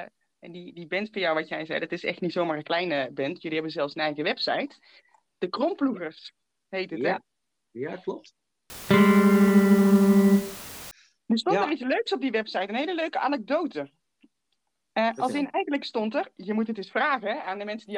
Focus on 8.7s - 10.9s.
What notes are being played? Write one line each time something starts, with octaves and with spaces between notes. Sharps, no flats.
G3 G#3